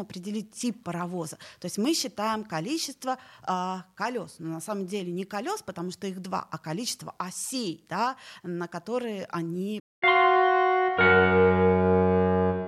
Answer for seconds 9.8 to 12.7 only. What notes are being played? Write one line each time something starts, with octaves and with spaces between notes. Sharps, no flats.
F#4 F5 C6
F#2 A#4 F#5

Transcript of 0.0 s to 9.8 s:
определить тип паровоза. То есть мы считаем количество э, колес. Но на самом деле не колес, потому что их два, а количество осей, да, на которые они